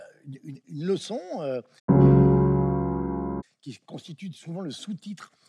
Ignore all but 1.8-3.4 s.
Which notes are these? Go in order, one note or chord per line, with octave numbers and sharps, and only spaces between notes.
C#2 C#3 F#3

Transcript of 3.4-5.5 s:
qui constitue souvent le sous-titre